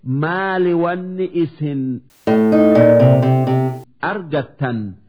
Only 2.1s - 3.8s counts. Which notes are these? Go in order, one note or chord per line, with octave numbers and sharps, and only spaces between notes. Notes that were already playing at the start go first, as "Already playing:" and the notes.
A2
D#4
A#2
C3
C3
C3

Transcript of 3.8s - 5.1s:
argattan